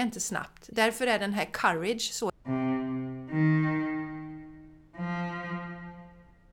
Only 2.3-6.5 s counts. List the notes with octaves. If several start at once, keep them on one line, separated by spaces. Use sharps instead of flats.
C3
D#3
F3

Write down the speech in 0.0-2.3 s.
inte snabbt. Därför är den här courage så